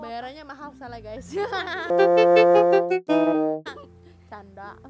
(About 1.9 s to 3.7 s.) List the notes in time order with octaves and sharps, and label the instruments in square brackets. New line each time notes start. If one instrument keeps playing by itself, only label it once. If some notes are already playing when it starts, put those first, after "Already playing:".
Already playing: [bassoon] F3
[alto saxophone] G4
A4
A4
G#4
G4
F#4
[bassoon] E3 [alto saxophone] D#4
[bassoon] E3
D#3